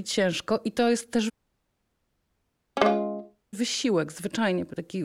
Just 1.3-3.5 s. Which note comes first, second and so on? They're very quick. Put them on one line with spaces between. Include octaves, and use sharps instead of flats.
C#4 G#3 F4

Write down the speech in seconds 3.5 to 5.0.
wysiłek, zwyczajnie taki